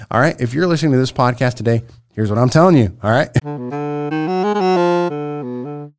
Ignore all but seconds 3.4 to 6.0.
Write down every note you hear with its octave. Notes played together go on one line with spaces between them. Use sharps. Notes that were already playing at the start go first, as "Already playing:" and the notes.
D3
B2
D3
D#3
F#3
G#3
G#3
F#3
F3
D3
B2
D3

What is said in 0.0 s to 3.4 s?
All right. If you're listening to this podcast today, here's what I'm telling you. All right.